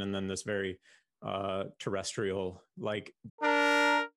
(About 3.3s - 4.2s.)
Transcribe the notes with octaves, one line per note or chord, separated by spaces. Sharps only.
D4 A#4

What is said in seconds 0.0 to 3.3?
and then this very uh, terrestrial, like